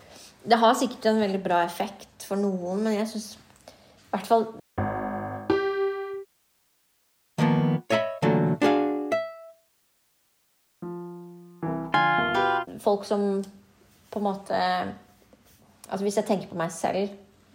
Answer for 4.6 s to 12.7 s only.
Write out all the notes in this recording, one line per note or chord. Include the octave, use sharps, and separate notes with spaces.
G#1
G4
D#3 F3 A#3 B3
C#5 D#5 E5 A#5 B5
A#2 D3 E3 F#3 A3
D4 F#4 G#4 F5
E5
F3
C2 E3
D3 F3 F4 G#5
G1 D#2
B2 G4 B4 F5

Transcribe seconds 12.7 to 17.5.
folk som på en måte Altså Hvis jeg tenker på meg selv